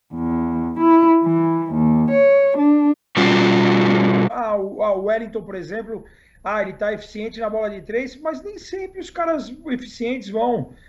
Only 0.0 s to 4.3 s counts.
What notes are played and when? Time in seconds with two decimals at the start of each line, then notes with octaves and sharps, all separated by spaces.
0.14 E2
0.80 E4
1.24 E3
1.73 D#2
2.11 C#5
2.58 D4
3.16 B2 G3 C#4 F4 F#4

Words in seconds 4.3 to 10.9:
Ah, o, ah, o Wellington, por exemplo, ah, ele tá eficiente na bola de três, mas nem sempre os caras eficientes vão.